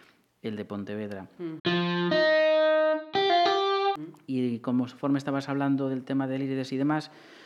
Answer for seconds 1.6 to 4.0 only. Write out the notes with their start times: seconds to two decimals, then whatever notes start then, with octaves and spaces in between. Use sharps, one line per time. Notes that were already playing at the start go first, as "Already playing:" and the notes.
1.66 F3
2.11 D#4
3.15 G4
3.30 F4
3.45 G4